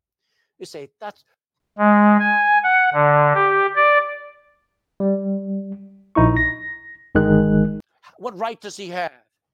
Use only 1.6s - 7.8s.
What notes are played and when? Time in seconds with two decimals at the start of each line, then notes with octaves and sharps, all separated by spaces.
1.78 G#3
2.19 G#5
2.64 F#5
2.93 D3
3.34 G4
3.75 D5
5.00 G3
6.15 A#1 D#4 E4 C#6
6.37 A#6
7.15 G1 D#3 G#3 F#6